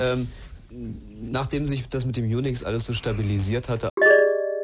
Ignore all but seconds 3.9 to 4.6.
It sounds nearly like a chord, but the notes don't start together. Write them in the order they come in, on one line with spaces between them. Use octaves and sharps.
G4 D#5 G#4 D5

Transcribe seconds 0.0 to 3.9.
ähm, nachdem sich das mit dem Unix alles so stabilisiert hatte,